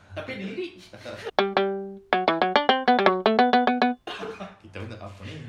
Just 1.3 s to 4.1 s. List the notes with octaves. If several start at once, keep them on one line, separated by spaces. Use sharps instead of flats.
G3
G3
F#3
E3
F#3
D4
C4
B3
G3
F#3
A3
B3
B3
B3
B3